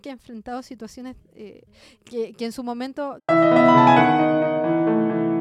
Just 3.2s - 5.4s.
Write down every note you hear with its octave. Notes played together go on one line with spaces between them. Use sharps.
E3 E5
D#5
B3 E5
B5
C#3 A5
G#5
D#3 F#5
D#4
D#4
E3
A3
E3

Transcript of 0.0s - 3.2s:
que ha enfrentado situaciones eh, que, en su momento